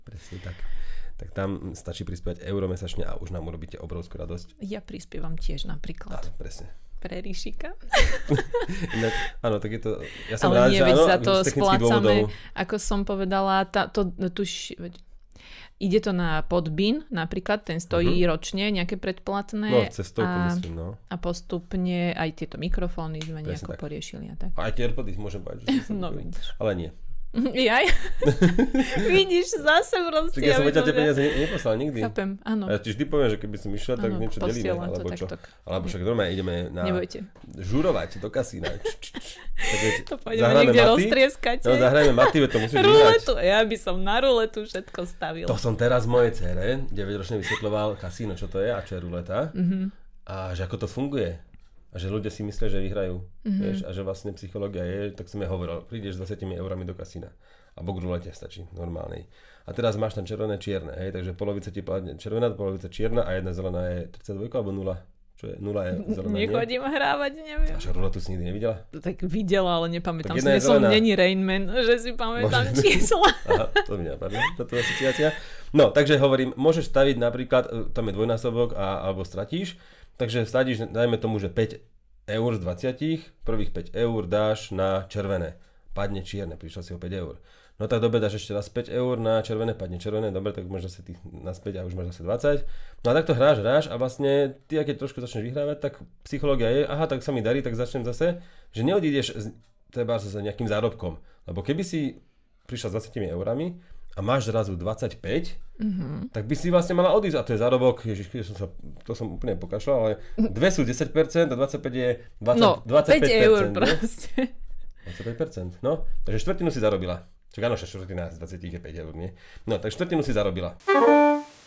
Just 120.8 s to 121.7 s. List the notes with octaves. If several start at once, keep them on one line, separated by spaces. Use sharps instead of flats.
G4
C#4
A#3
D4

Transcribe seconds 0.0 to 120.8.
Presne tak. Tak tam stačí prispievať euro mesačne a už nám urobíte obrovskú radosť. Ja prispievam tiež napríklad. Áno, presne Pre Ríšika. Áno, tak je to... Ja som Ale rád, nie, že áno, za z to splácame, dôvodov. ako som povedala, tá, to, tuž, veď, ide to na podbin, napríklad, ten stojí ročne, nejaké predplatné. No, cez a, myslím, no. a postupne aj tieto mikrofóny sme Presne nejako tak. poriešili a tak. Aj tie AirPody môžem povedať, že No, vidíš. Ale nie. Jaj. Vidíš, zase proste. Tak ja som veď tie peniaze ne- neposlal nikdy. Chápem, áno. Ja ti vždy poviem, že keby som išiel, tak Áno, niečo delíme, posielam to alebo čo. takto. Alebo však normálne ideme na Nebojte. žurovať do kasína. Tak veď To pôjdeme niekde maty. roztrieskať. No, zahrajeme maty, to musíš vyhrať. Ruletu, ja by som na ruletu všetko stavil. To som teraz mojej cére, 9-ročne vysvetľoval kasíno, čo to je a čo je ruleta. Mm-hmm. A že ako to funguje. A že ľudia si myslia, že vyhrajú. Mm-hmm. Vieš, a že vlastne psychológia je, tak som ja hovoril, prídeš s 20 eurami do kasína. Alebo k rulete stačí, normálnej. A teraz máš tam červené, čierne, hej, takže polovica ti padne červená, polovica čierna a jedna zelená je 32 alebo 0. Čo je? 0 je zelená, nie? Nechodím hrávať, neviem. A že ruletu si nikdy nevidela? Tak videla, ale nepamätám si. Nie som není Rainman, že si pamätám Môže- čísla. Aha, to mi napadlo, táto asociácia. No, takže hovorím, môžeš staviť napríklad, e, tam je dvojnásobok a, alebo stratíš, takže stadíš, dajme tomu, že 5 eur z 20, prvých 5 eur dáš na červené. Padne čierne, prišlo si o 5 eur. No tak dobre, dáš ešte raz 5 eur na červené, padne červené, dobre, tak máš zase tých naspäť a už máš zase 20. No a takto hráš, hráš a vlastne ty, keď trošku začneš vyhrávať, tak psychológia je, aha, tak sa mi darí, tak začnem zase, že neodídeš treba sa nejakým zárobkom. Lebo keby si prišla s 20 eurami a máš zrazu 25, mm-hmm. tak by si vlastne mala odísť. A to je zárobok, ježiš, keď som sa, to som úplne pokašľal, ale dve sú 10% a 25 je 20, No, 25%. 5 eur proste. 25%, no. Takže štvrtinu si zarobila. Čak áno, však štvrtina z 20 je 5 eur, nie? No, tak štvrtinu si zarobila.